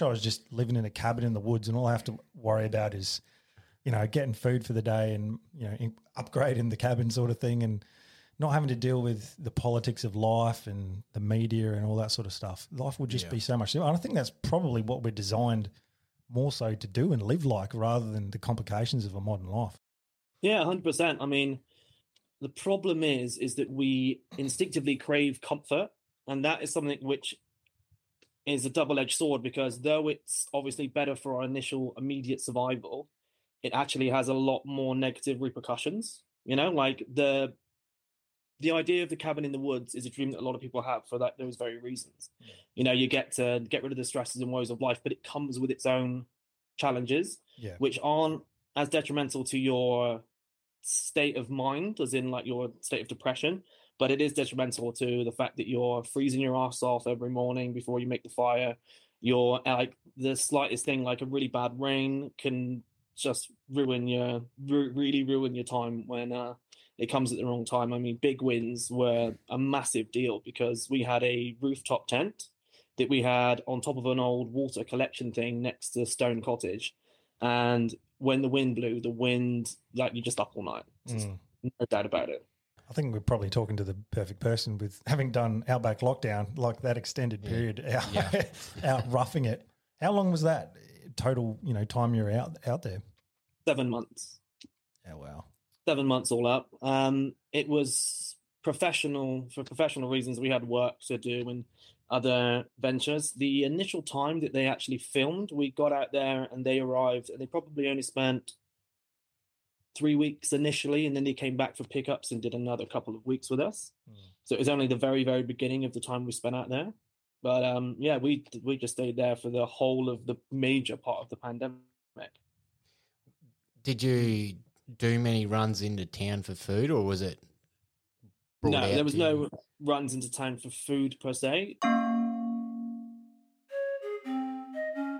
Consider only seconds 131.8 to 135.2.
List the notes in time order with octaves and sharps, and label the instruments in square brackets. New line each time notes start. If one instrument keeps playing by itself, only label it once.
[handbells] A#3 C#4 F5 C#6
[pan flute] C#5
G#4
C4
D#5
C#4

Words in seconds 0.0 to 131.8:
I was just living in a cabin in the woods, and all I have to worry about is, you know, getting food for the day and you know, in- upgrading the cabin sort of thing, and not having to deal with the politics of life and the media and all that sort of stuff. Life would just Yeah. be so much. simpler. And I think that's probably what we're designed more so to do and live like rather than the complications of a modern life. yeah, hundred percent. I mean, the problem is is that we instinctively crave comfort, and that is something which is a double edged sword because though it's obviously better for our initial immediate survival, it actually has a lot more negative repercussions. You know, like the the idea of the cabin in the woods is a dream that a lot of people have for that those very reasons. You know, you get to get rid of the stresses and woes of life, but it comes with its own challenges, Yeah. which aren't as detrimental to your state of mind, as in like your state of depression, but it is detrimental to the fact that you're freezing your ass off every morning before you make the fire. You're like the slightest thing, like a really bad rain, can just ruin your really ruin your time when uh, it comes at the wrong time. I mean, big wins were a massive deal because we had a rooftop tent that we had on top of an old water collection thing next to Stone Cottage, and when the wind blew, the wind like you just up all night. Mm. No doubt about it. I think we're probably talking to the perfect person with having done Outback Lockdown, like that extended period out, Yeah. out roughing it. How long was that total, you know, time you're out out there? Seven months. Oh, wow. seven months all up. Um, it was professional for professional reasons. We had work to do and other ventures. The initial time that they actually filmed, we got out there and they arrived, and they probably only spent three weeks initially, and then they came back for pickups and did another couple of weeks with us. Mm. So it was only the very, very beginning of the time we spent out there. But um, yeah, we we just stayed there for the whole of the major part of the pandemic. Did you do many runs into town for food, or was it? No, there was no runs into town for food per se.